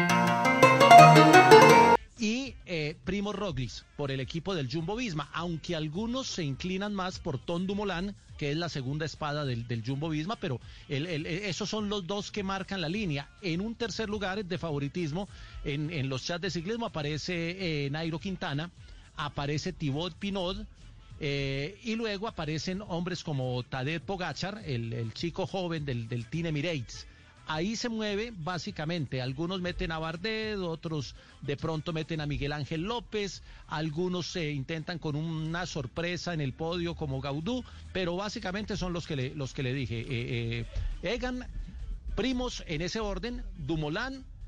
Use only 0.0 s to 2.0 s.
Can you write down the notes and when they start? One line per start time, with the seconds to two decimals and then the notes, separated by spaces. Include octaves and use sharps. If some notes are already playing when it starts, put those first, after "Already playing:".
Already playing: F3
0.09 A#2
0.27 A#2
0.45 C4
0.62 C3 C5
0.80 A#3 C#5
0.91 F5
0.98 D#3 D#5
1.16 D#4 A4
1.33 C3 F#4
1.51 A#3 A4
1.61 C5
1.69 F#2 A#4